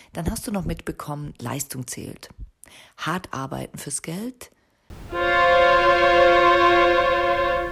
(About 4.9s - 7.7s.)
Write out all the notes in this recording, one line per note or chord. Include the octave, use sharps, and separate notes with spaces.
F4 C5 C#5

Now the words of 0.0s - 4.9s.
dann hast du noch mitbekommen, Leistung zählt. Hart arbeiten fürs Geld,